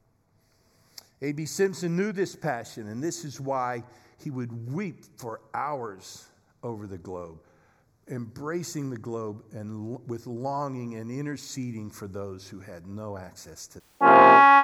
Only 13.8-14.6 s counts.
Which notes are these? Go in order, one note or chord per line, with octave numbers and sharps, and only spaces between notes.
C3 F3 A#3 C#4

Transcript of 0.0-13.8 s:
A.B. Simpson knew this passion, and this is why he would weep for hours over the globe embracing the globe and with longing and interceding for those who had no access to